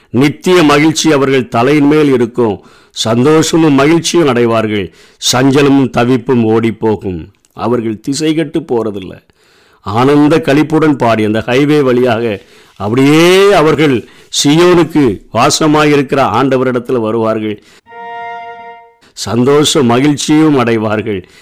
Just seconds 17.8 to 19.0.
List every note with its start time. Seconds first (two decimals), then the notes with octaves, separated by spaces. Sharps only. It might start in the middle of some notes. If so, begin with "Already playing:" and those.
17.90 A#4 F5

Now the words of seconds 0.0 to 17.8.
நித்திய மகிழ்ச்சி அவர்கள் தலையின் மேல் இருக்கும். சந்தோஷமும் மகிழ்ச்சியும் அடைவார்கள். சஞ்சலமும் தவிப்பும் ஓடிப்போகும். அவர்கள் அவர்கள் திசைகட்டு போறதில்லை. ஆனந்த கழிப்புடன் பாடி அந்த ஹைவே வழியாக அப்படியே அவர்கள் சியோனுக்கு வாசமாயிருக்கிற ஆண்டவரிடத்தில் வருவார்கள்.